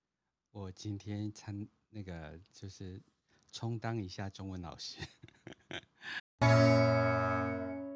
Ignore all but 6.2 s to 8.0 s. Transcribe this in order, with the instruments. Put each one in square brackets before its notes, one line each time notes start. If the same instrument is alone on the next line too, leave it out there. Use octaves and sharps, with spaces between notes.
[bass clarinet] F#2 [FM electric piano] A#2 C#7 [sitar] C#4 [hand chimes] E5 B5